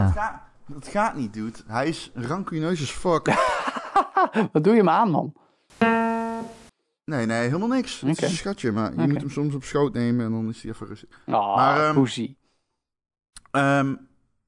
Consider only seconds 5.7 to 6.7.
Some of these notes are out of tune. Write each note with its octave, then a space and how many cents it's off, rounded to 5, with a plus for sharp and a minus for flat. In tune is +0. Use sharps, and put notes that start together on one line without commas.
A#3 -45